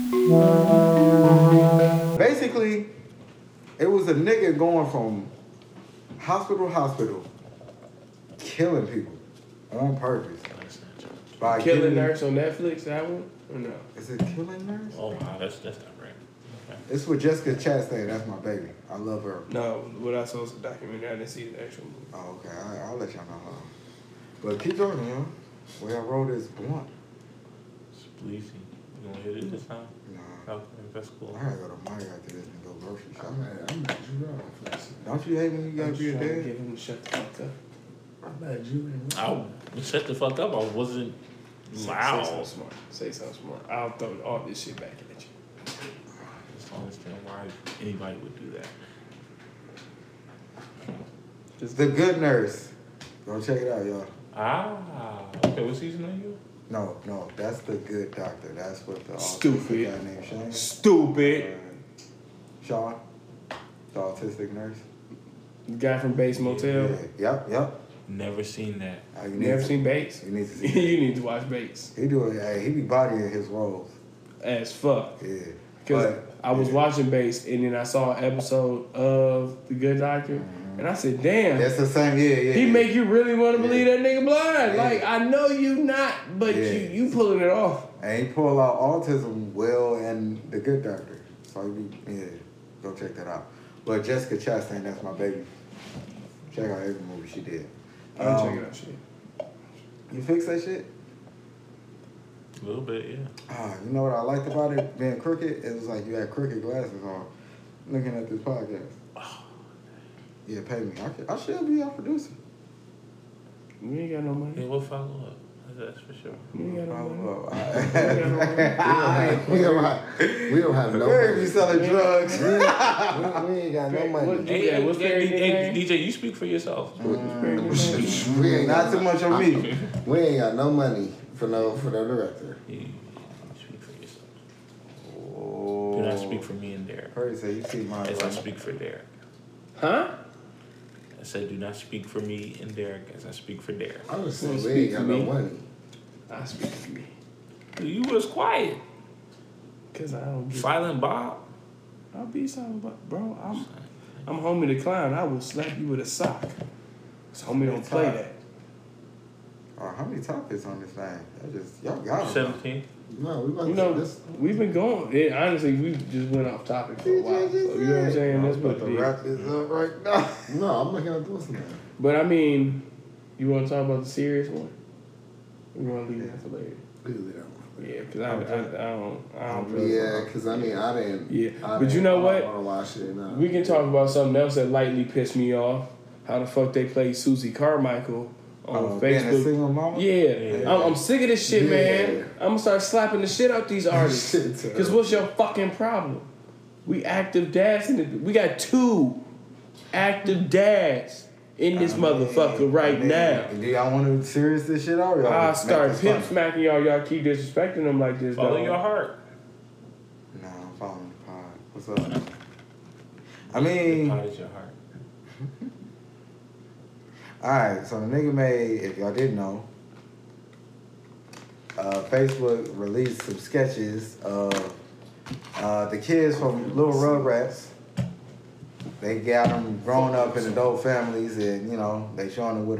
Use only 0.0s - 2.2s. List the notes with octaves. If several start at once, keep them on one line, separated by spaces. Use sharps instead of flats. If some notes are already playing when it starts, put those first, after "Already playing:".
Already playing: B3
F#4
E3
F#3
E3 G#3
D#4
D#3
E4
B4